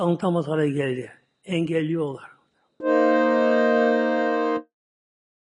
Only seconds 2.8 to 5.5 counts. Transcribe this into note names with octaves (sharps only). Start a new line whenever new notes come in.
A#3 D#4 C5